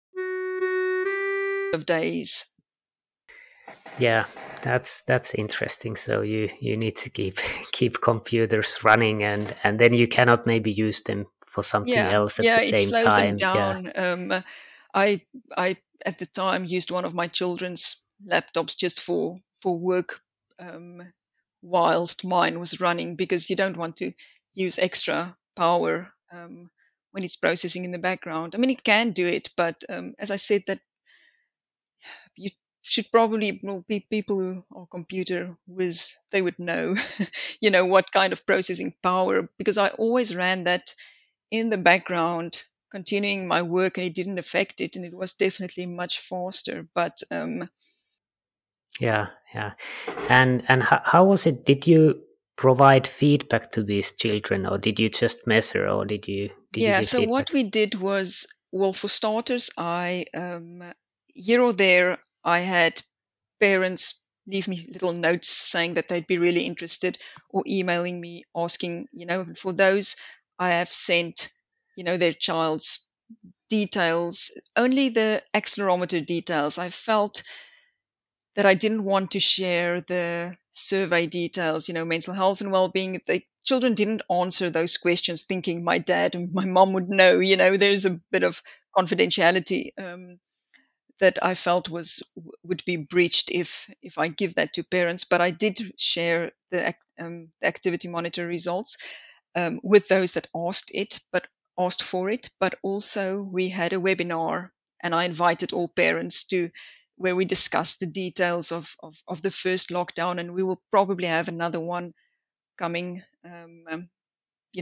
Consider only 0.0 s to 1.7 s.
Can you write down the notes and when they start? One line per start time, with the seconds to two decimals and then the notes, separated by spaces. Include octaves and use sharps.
0.16 F#4
0.60 F#4
1.05 G4